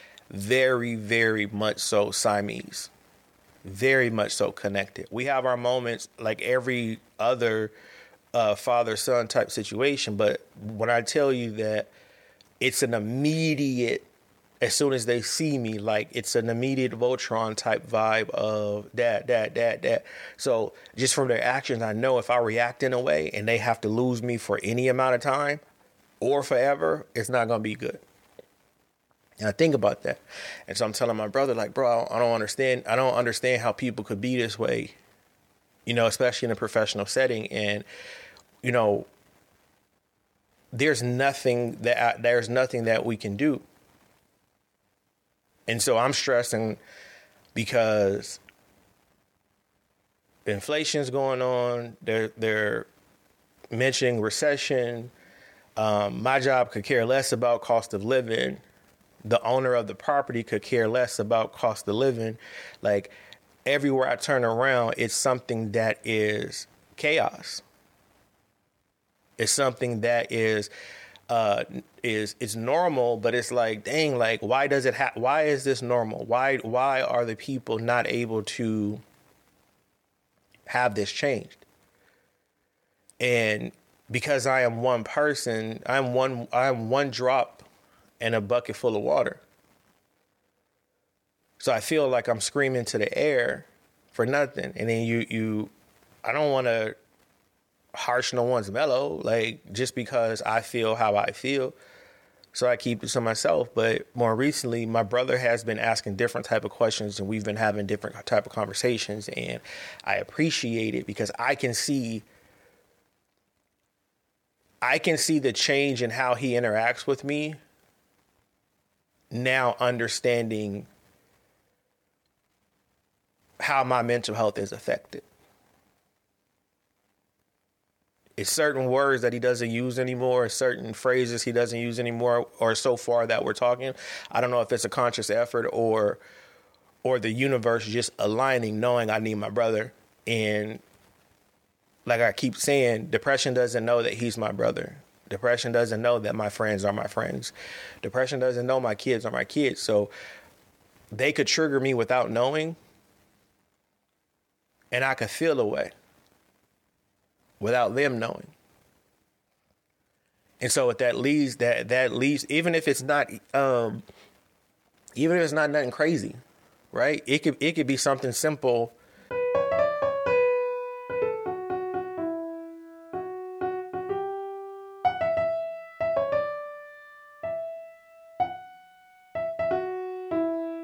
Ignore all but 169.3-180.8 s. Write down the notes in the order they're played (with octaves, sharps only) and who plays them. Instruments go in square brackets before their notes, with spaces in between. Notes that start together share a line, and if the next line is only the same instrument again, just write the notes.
[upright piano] B4
C#5
E5
D5
C#5
B4
B4
A4
F#4
F#4
F#4
E4
F#4
F#4
F#4
G4
F#5
E5
E5
E5
C#5
D5
E5
F#5
E5
E5
F#4
E4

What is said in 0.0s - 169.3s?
very very much so Siamese. Very much so connected. We have our moments like every other uh, father son type situation. But when I tell you that it's an immediate as soon as they see me, like it's an immediate Voltron type vibe of that, that, that, that. So just from their actions, I know if I react in a way and they have to lose me for any amount of time or forever, it's not gonna be good. And I think about that. And so I'm telling my brother, like, bro, I don't understand. I don't understand how people could be this way, you know, especially in a professional setting. And, you know, there's nothing that I, there's nothing that we can do. And so I'm stressing because inflation's going on. They're they're mentioning recession. Um, my job could care less about cost of living. The owner of the property could care less about cost of living. Like everywhere I turn around, it's something that is chaos. It's something that is uh, is it's normal, but it's like, dang, like why does it have? Why is this normal? Why why are the people not able to have this changed? And because I am one person, I'm one I'm one drop in a bucket full of water. So I feel like I'm screaming to the air for nothing. And then you you I don't want to harsh no one's mellow, like just because I feel how I feel. So I keep it to myself. But more recently, my brother has been asking different type of questions and we've been having different type of conversations. And I appreciate it because I can see I can see the change in how he interacts with me now understanding how my mental health is affected. It's certain words that he doesn't use anymore, certain phrases he doesn't use anymore, or so far that we're talking. I don't know if it's a conscious effort or or the universe just aligning, knowing I need my brother. And like I keep saying, depression doesn't know that he's my brother. Depression doesn't know that my friends are my friends. Depression doesn't know my kids are my kids. So they could trigger me without knowing, and I could feel a way without them knowing. And so what that leads that that leads even if it's not um even if it's not nothing crazy, right? It could it could be something simple.